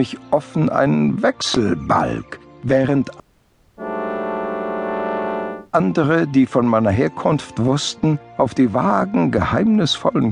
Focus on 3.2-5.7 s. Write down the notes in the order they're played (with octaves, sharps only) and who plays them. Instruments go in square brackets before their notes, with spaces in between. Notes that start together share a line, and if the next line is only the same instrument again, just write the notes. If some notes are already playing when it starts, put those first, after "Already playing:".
[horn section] G#2 F#3 G3 A3 D4